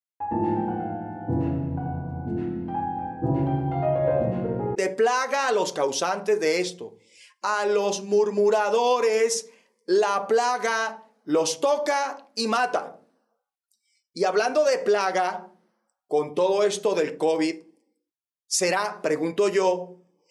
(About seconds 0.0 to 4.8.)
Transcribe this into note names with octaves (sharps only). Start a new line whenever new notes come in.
G#5
A1 G#2 F3 A#3 A5
G#5
G5
F#5
F5
F1 E2 C#3 E3
F#5
G#2 F3 A3 C4
G5
G#5
G5
D2 C#3 E3
G5
F5
D#5
C#5
C5
B1 A2 F#3 A#3
A#4
G#4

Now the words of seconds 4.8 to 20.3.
de plaga a los causantes de esto. A los murmuradores la plaga los toca y mata. Y hablando de plaga, con todo esto del COVID, ¿será, pregunto yo,